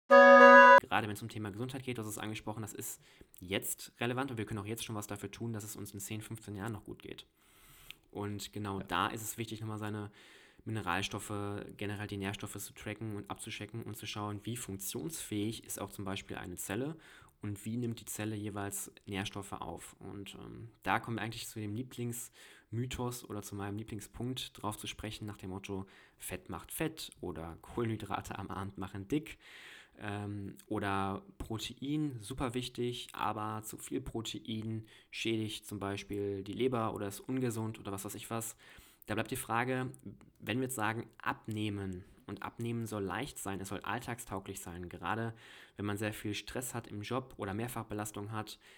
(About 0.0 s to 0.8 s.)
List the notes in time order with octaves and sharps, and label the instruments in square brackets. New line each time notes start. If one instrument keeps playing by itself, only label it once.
[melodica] B3 [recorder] C#5
[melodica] B4 [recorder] C#5